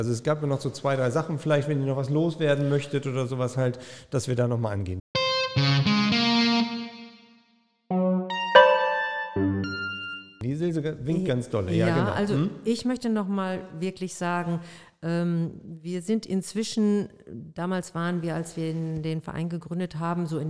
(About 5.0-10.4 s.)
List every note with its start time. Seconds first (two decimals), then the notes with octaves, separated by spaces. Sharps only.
5.15 C5
5.57 C#3
5.86 G#3
6.12 A#3
7.90 F#3
8.30 A#5
8.55 C5 D5 A5 B5
9.36 G2
9.64 F6